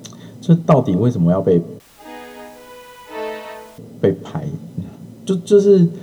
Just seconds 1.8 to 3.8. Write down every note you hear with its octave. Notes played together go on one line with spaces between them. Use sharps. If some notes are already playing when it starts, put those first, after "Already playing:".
B3 D#4 G#4
B4
A3 D#4 A4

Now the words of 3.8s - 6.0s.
被排？就就是